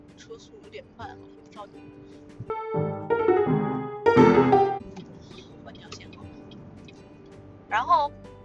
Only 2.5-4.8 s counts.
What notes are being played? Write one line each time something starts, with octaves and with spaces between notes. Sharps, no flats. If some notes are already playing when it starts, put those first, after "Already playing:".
Already playing: A4
G#2 D#3 G3
A#4
A4
F#4
G#4
D2 C3 D#3 G#3
A#4
E2 C3 F3 G#3 A4
G#4
G4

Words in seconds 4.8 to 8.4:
换条线好。然后，